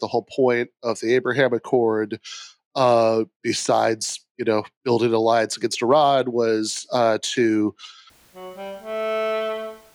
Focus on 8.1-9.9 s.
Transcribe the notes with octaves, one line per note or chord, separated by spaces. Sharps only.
F#3
G3
A3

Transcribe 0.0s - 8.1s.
The whole point of the Abraham Accord, uh, besides you know building an alliance against Iran, was uh, to